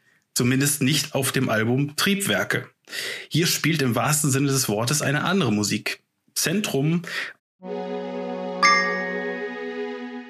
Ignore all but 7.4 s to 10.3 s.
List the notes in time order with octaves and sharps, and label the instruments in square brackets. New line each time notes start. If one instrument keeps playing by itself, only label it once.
[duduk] F#3 [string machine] B3 G#4
[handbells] D6 C7 [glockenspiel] G#6 A#6 C#7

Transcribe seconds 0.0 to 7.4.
Zumindest nicht auf dem Album Triebwerke. Hier spielt im wahrsten Sinne des Wortes eine andere Musik. Zentrum